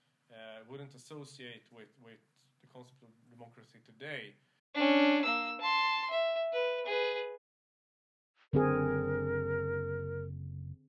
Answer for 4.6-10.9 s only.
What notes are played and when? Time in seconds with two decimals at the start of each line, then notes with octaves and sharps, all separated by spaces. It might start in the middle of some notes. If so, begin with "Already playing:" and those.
4.74 C#4 D4
5.24 A#3 E6
5.61 A5 C6
6.10 E5
6.53 B4
6.86 G#4 B4
8.53 F#1 D3 C4 G#4 A#4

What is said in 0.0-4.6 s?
uh, wouldn't associate with with the concept of democracy today.